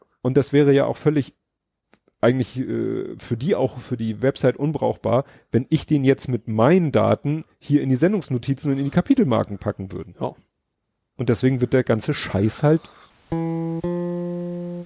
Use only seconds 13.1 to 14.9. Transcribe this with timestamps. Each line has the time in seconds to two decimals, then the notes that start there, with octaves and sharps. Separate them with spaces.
13.32 E3
13.84 F3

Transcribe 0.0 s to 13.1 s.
Und das wäre ja auch völlig eigentlich äh, für die auch für die Website unbrauchbar, wenn ich den jetzt mit meinen Daten hier in die Sendungsnotizen und in die Kapitelmarken packen würden. Ja. Und deswegen wird der ganze Scheiß halt